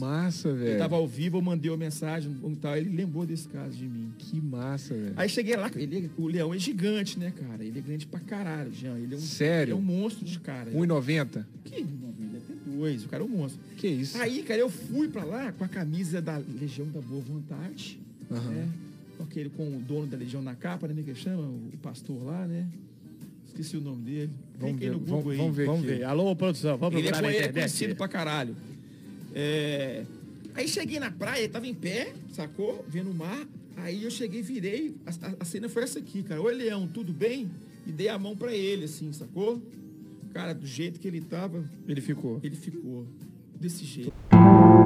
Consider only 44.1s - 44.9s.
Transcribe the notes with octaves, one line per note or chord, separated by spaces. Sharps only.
A2 F3
G3
F3